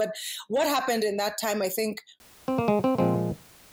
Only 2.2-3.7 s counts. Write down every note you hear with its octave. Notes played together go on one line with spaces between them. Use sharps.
C4
A#3
G#3
C4
A#2 F3 G#3 C4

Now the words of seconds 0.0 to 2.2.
But what happened in that time, I think